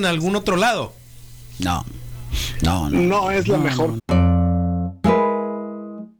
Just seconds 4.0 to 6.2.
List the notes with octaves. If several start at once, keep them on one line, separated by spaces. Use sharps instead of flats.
F2 D5
G#3 E4 A#4 B4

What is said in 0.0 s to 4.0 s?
algún otro lado? No. No, no. no es la No, mejor no, no.